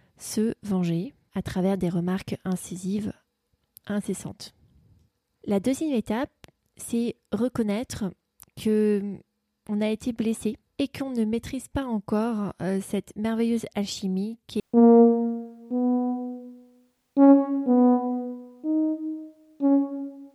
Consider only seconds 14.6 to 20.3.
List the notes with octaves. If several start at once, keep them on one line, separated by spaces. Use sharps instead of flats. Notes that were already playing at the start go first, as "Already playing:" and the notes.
A#3
B3
C#4
B3
D#4
C#4